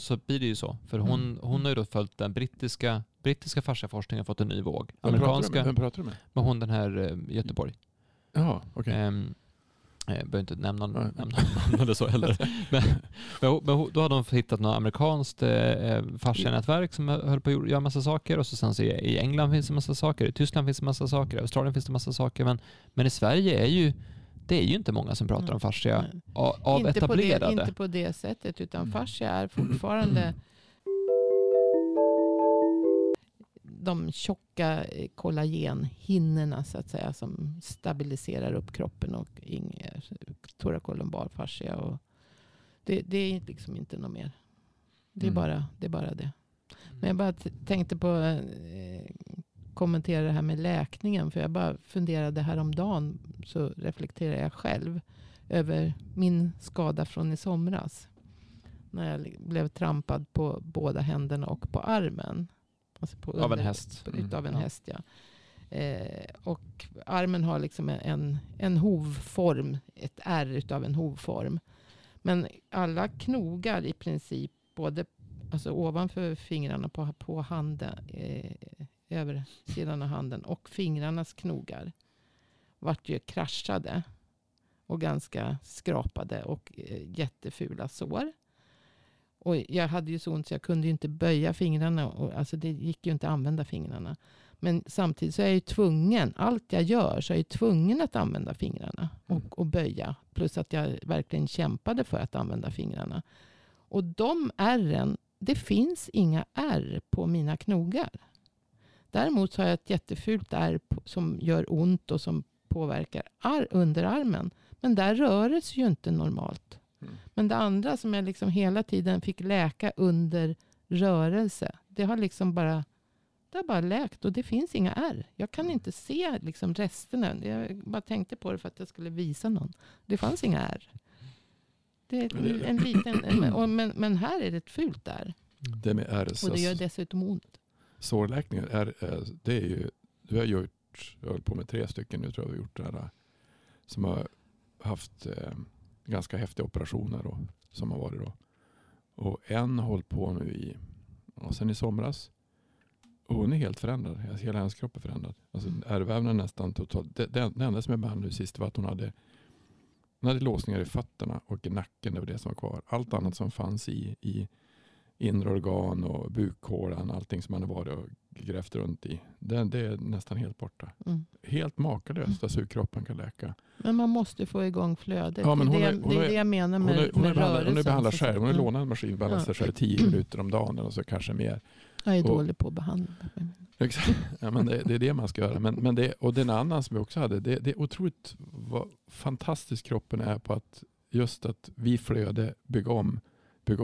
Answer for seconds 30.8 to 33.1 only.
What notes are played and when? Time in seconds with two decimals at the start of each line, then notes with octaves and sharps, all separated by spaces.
30.86 G4
31.08 B4 E5
31.30 G4
31.51 B4 E5
31.74 E4
31.95 A4 D5 A5
32.18 E4
32.39 A4 D5 A5
32.62 E4
32.83 G4 B4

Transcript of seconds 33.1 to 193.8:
de tjocka eh, kollagenhinnorna så att säga. Som stabiliserar upp kroppen och ing- thoracolumbar fascia. Och det, det är liksom inte något mer. Det är, Mm. bara, det är bara det. Men jag bara tänkte på eh, kommentera det här med läkningen. För jag bara funderade häromdagen. Så reflekterar jag själv. Över min skada från i somras. När jag blev trampad på båda händerna och på armen. Alltså på Av en häst. på- Mm. Utav en Ja. häst ja. Eh, och armen har liksom en, en hovform. Ett R utav en hovform. Men alla knogar i princip. Både alltså ovanför fingrarna på, på handen. Eh, översidan av handen. Och fingrarnas knogar. Vart ju kraschade. Och ganska skrapade och eh, jättefula sår. Och jag hade ju så ont så jag kunde ju inte böja fingrarna. Och, alltså det gick ju inte att använda fingrarna. Men samtidigt så är jag ju tvungen, allt jag gör så är jag tvungen att använda fingrarna. Och, och böja. Plus att jag verkligen kämpade för att använda fingrarna. Och de ärren, det finns inga ärr på mina knogar. Däremot så har jag ett jättefult ärr som gör ont och som påverkar ar- underarmen. Men där rör det sig ju inte normalt. Mm. Men det andra som jag liksom hela tiden fick läka under rörelse. Det har liksom bara, det har bara läkt och det finns inga ärr. Jag kan inte se liksom resterna. Jag bara tänkte på det för att jag skulle visa någon. Det fanns inga ärr. Det är en liten, men, men här är det ett fult ärr. Det med RSS. Och det gör dessutom ont. Sårläkningar, är, det är ju, du har gjort, jag håller på med tre stycken nu tror jag vi har gjort det här, som har haft eh, ganska häftiga operationer då, som har varit då. Och en har hållit på nu i, och sen i somras. Och hon är helt förändrad, Alltså, hela hennes kropp är förändrad. Alltså ärrvävnaden nästan totalt, det, det, det enda som jag behandlade sist var att hon hade hon hade låsningar i fötterna och i nacken, det var det som var kvar. Allt annat som fanns i, i inre organ och bukhålan, allting som man har varit och grävt runt i. Det, det är nästan helt borta. Mm. Helt makalöst alltså hur kroppen kan läka. Men man måste få igång flödet. Ja, men hon är är- det, hon det är är- det jag menar Hon med, är, hon är med behandlad, hon är rörelsen. behandlad själv. Hon har Mm. lånat en maskin och behandlat Ja. sig själv 10 minuter om dagen eller så kanske mer. Jag är och- dålig på att behandla. Exakt. Ja, men det, det är det man ska göra. Men, men det, och den annan som vi också hade, det, det är otroligt vad fantastisk kroppen är på att just att vi flöde bygga om, bygga